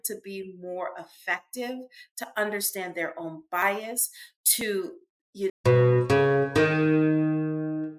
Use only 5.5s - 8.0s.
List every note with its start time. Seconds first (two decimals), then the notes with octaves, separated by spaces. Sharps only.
5.66 B2
6.10 C#3
6.56 D#3